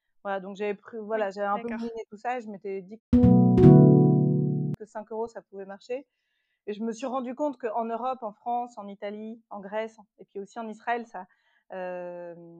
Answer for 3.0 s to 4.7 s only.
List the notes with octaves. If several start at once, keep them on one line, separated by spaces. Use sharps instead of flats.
B3
B2 F#3 A3
F#4
D3 F#3 A3 B3 E4